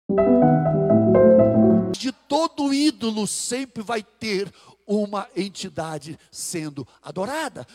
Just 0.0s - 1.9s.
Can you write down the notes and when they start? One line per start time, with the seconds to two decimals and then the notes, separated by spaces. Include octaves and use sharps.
0.09 G3
0.18 E5
0.26 B3
0.42 D#3 F#5
0.58 D#3
0.65 E5
0.74 G3
0.89 A2 E5
1.06 F#3
1.15 C5
1.22 A3
1.38 A2 E5
1.54 A2
1.62 F#4
1.70 F#3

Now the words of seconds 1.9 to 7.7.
de todo ídolo sempre vai ter uma entidade sendo adorada,